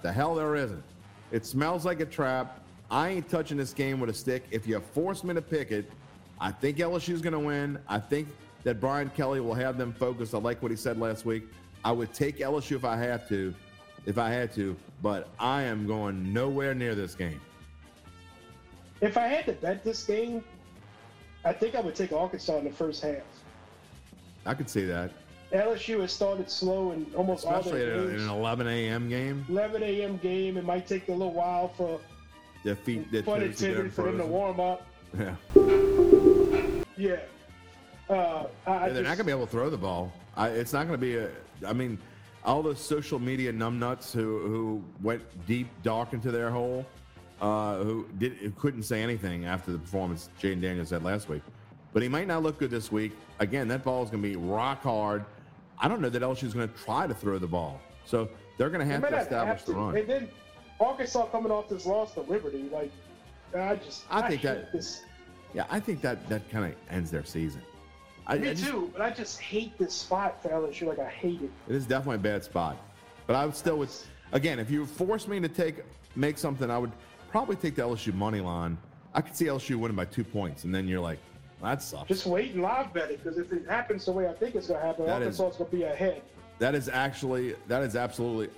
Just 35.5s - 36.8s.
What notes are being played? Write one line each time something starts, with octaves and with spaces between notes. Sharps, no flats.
G4
F4
G4
G4
F4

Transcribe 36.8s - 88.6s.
Yeah. Uh, I, Yeah, they're not gonna be able to throw the ball. I, it's not gonna be a. I mean, all those social media numbnuts who who went deep, dark into their hole, uh, who did who couldn't say anything after the performance Jayden Daniels had last week. But he might not look good this week. Again, that ball is gonna be rock hard. I don't know that LSU's gonna try to throw the ball, so they're gonna have might to establish have the run. And then Arkansas coming off this loss to Liberty, like I just I think hate that- this. Yeah, I think that that kind of ends their season. I, Me I just- too, but I just hate this spot for LSU. Like I hate it. It is definitely a bad spot. But I would still would again, if you force me to take make something, I would probably take the LSU money line. I could see LSU winning by two points, and then you're like, well, that sucks. Just wait and live bet it because if it happens the way I think it's going to happen, That Arkansas is going to be ahead. that is actually that is absolutely.